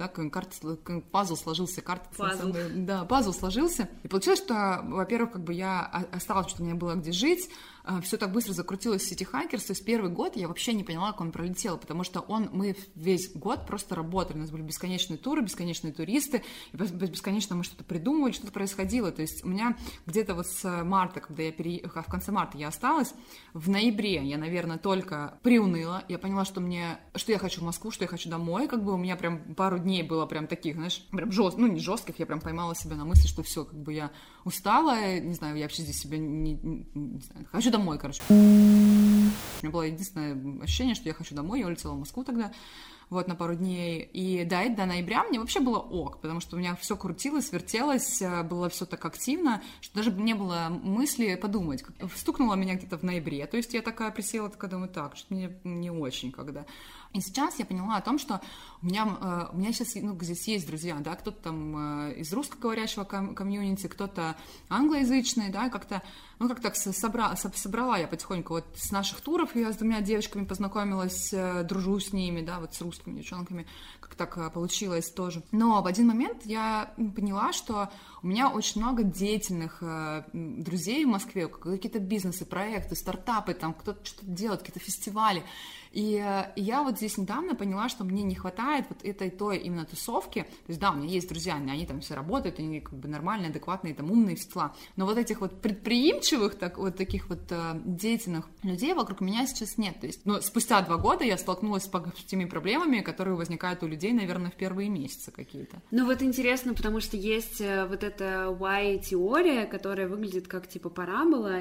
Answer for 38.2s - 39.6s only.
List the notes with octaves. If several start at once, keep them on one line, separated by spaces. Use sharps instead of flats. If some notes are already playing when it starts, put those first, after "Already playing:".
G#3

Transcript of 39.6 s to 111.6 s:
У меня было единственное ощущение, что я хочу домой. Я улетела в Москву тогда вот, на пару дней. И да, и до ноября мне вообще было ок, потому что у меня все крутилось, вертелось, э, было все так активно, что даже не было мысли подумать. Стукнуло меня где-то в ноябре, то есть я такая присела, такая думаю, так, что мне не очень когда. И сейчас я поняла о том, что у меня, э, у меня сейчас ну, здесь есть друзья, да, кто-то там э, из русскоговорящего ком- комьюнити, кто-то англоязычный, да, как-то, ну, как так собра- собрала я потихоньку вот с наших туров, я с двумя девочками познакомилась, э, дружу с ними, да, вот с русскими девчонками, как так получилось тоже. Но в один момент я поняла, что у меня очень много деятельных друзей в Москве, какие-то бизнесы, проекты, стартапы, там кто-то что-то делает, какие-то фестивали, и, и я вот здесь недавно поняла, что мне не хватает вот этой той именно тусовки. То есть, да, у меня есть друзья, они там все работают, они как бы нормальные, адекватные, там умные, все дела. Но вот этих вот предприимчивых, так, вот таких вот э, деятельных людей вокруг меня сейчас нет. То есть, ну, спустя два года я столкнулась с, теми проблемами, которые возникают у людей, наверное, в первые месяцы какие-то. Ну вот интересно, потому что есть э, вот эта why-теория, которая выглядит как типа парабола,